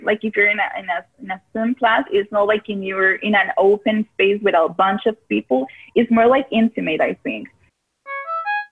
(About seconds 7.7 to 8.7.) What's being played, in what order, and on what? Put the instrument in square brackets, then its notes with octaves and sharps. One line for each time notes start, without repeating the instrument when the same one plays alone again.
[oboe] C#5
E5
G#5